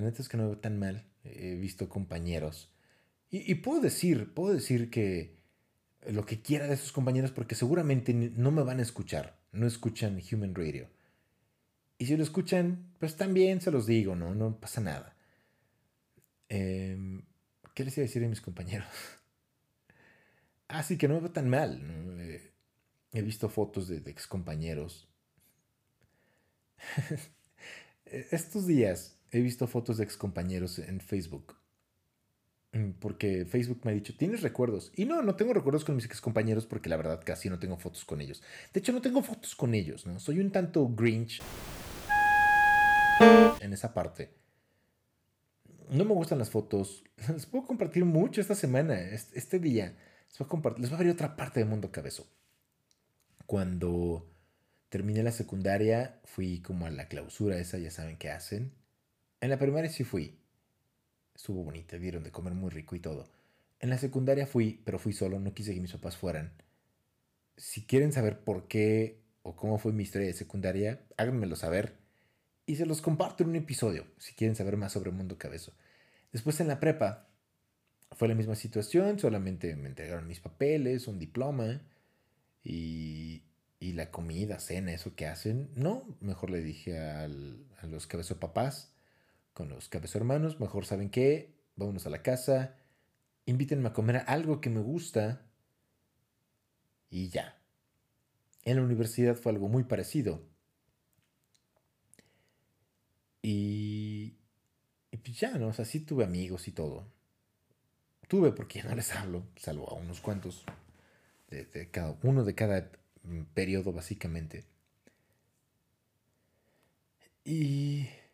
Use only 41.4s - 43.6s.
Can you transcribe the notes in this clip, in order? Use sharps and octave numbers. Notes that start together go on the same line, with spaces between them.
G#5
A3 A#3 D4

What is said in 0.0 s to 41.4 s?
neta es que no me veo tan mal. He visto compañeros. Y, puedo decir, puedo decir que lo que quiera de esos compañeros porque seguramente no me van a escuchar. No escuchan Human Radio. Y si lo escuchan, pues también se los digo, ¿no? No pasa nada. Em, ¿Qué les iba a decir a mis compañeros? ah, sí, que no me veo tan mal. Eh, he visto fotos de, de excompañeros. Estos días he visto fotos de excompañeros en Facebook. Mm, porque Facebook me ha dicho, ¿tienes recuerdos? Y no, no tengo recuerdos con mis excompañeros porque la verdad casi no tengo fotos con ellos. De hecho, no tengo fotos con ellos, ¿no? Soy un tanto grinch